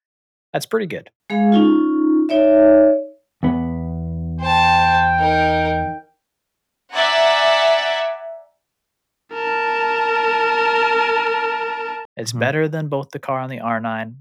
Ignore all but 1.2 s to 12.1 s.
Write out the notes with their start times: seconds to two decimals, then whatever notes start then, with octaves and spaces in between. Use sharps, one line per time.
1.30 G#3 G#4 F5
1.52 C#4 D#4 F4
2.29 D#4 C#5 D5 E5
3.43 E2 B3
4.41 C5 G5 A5
5.19 D#4 A#4
6.93 D5 E5 F#5 G#5 A#5
9.34 A#4 A5